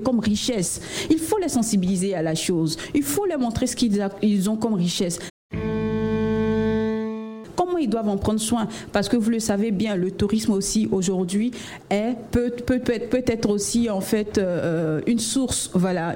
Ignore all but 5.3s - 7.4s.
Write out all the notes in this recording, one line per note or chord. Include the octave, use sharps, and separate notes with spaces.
G#1 E3 A3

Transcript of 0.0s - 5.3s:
comme richesse. Il faut les sensibiliser à la chose. Il faut leur montrer ce qu'ils ont comme richesse.